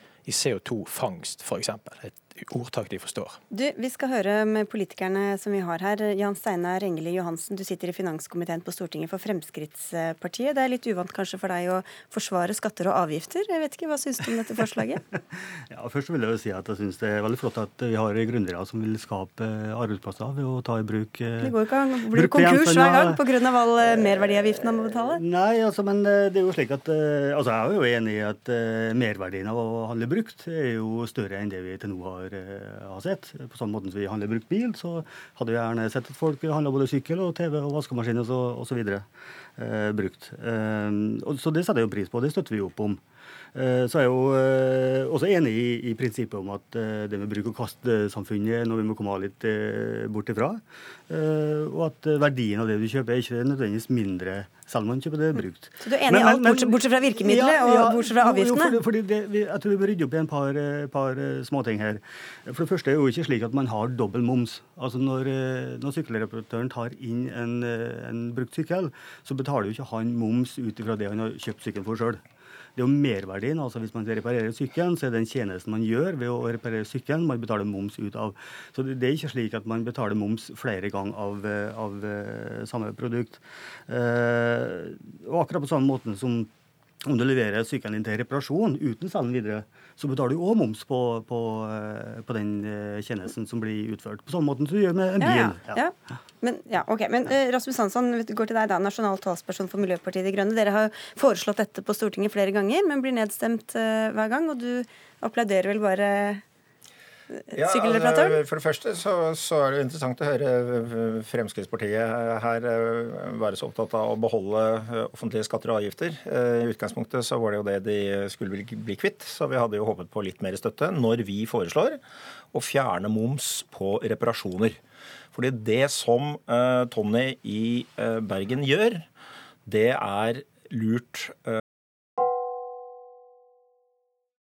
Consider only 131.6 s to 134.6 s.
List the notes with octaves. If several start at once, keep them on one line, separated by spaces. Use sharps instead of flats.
B4 F#5 G5 C6